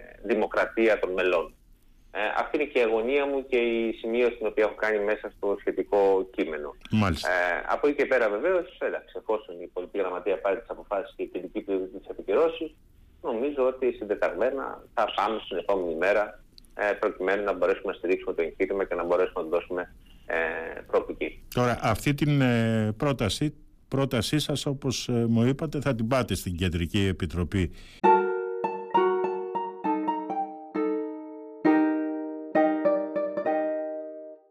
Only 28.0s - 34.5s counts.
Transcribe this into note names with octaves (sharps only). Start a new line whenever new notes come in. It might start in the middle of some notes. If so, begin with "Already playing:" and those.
F#4 A#4 A5
A5
F#4 A#4 A#5
A5
A#5
D#4 A4 A5
A#5
G5
D#4 A4
D#4 G4 A#4
D#4 G4 A#4 D#5
D5
D5
D5
D#4 G4 A#4 D#5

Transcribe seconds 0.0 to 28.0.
δημοκρατία των μελών. Ε, αυτή είναι και η αγωνία μου και η σημείωση την οποία έχω κάνει μέσα στο σχετικό κείμενο. Μάλιστα. Ε, από εκεί και πέρα βεβαίως, εντάξει, εφόσον η πολιτική γραμματεία πάρει τις αποφάσει και η τελική πλειοψηφία τις επικυρώσει, νομίζω ότι συντεταγμένα θα πάμε στην επόμενη μέρα ε, προκειμένου να μπορέσουμε να στηρίξουμε το εγχείρημα και να μπορέσουμε να δώσουμε ε, προοπτική. Τώρα, αυτή την ε, πρόταση, πρότασή σας όπως ε, μου είπατε θα την πάτε στην Κεντρική Επιτροπή.